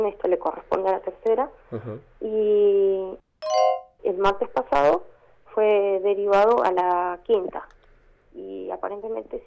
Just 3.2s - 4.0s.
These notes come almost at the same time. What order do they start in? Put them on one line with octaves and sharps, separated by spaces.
D#5 C6 F#5 C5 F5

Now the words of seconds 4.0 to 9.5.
el martes pasado fue derivado a la quinta. Y aparentemente